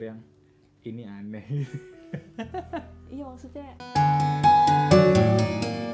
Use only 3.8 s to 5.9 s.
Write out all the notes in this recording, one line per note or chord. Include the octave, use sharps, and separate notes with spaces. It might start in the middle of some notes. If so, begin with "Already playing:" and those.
Already playing: B3
D3 G#5
B3
B3 G#5
D3
F#3 D5
A2
D#4
A#3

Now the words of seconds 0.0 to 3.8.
yang ini aneh. Iya maksudnya